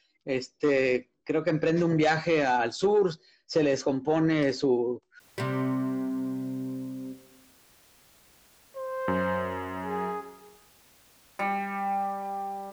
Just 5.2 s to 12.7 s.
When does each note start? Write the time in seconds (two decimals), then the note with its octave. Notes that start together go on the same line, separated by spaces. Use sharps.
5.38 C3 G3
8.77 C5
9.08 F#2
9.85 G#4
11.39 G3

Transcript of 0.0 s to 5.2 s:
este, creo que emprende un viaje al sur, se le descompone su,